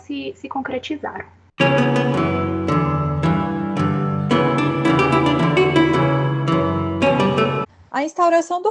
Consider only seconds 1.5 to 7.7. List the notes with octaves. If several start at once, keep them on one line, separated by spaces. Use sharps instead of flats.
C#2 C#3 E3 C#4
B3
B3
F#2 E3
E2 D3
G2 E3
G2 D3
D2 C#3 E3 B3
D4
E2 C#3 E3 E4
G4
E4
D4
E2 D3 E4
F#4
E4
C#2 C#3 E3
F#2 E3
C#2 B2 C#4
G3
A3